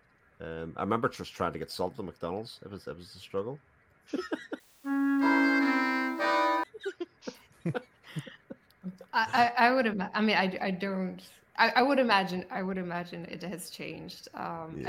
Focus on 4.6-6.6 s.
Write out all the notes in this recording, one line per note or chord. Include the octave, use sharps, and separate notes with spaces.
C#4
D4 E4 A#4 C5
C4
D#4 B4 D5 E5 G5